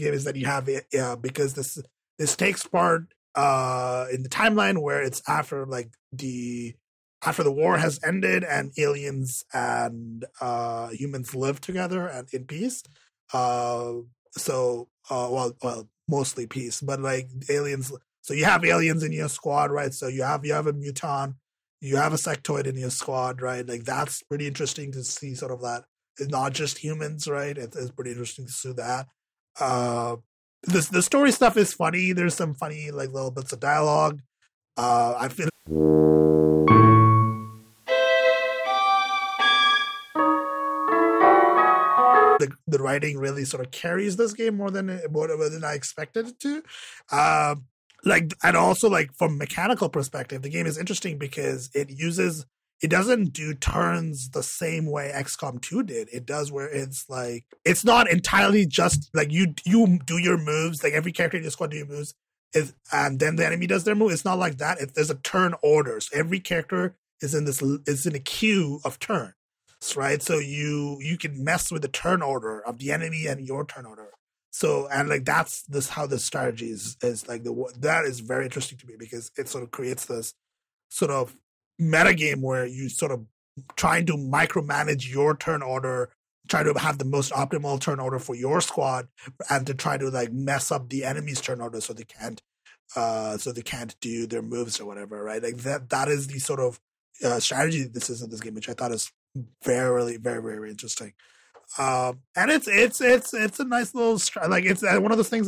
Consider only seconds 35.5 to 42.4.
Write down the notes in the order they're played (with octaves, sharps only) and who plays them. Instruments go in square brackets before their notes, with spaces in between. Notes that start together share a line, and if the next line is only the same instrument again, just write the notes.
[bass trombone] D#2
[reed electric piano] A2 C#6
[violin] C5 E5
G5 D6
D6 G#6
[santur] D#4 C#5
E4 A4
F3 G3 F#4
D#5 G#5 C#6
B3
G#4 A4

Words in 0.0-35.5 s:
game is that you have it uh, because this this takes part uh, in the timeline where it's after like the after the war has ended and aliens and uh, humans live together and in peace. Uh, so, uh, well, well, mostly peace, but like aliens. So you have aliens in your squad, right? So you have you have a muton, you have a sectoid in your squad, right? Like that's pretty interesting to see sort of that. It's not just humans, right? It, it's pretty interesting to see that. Uh, this the story stuff is funny. There's some funny like little bits of dialogue. Uh, I feel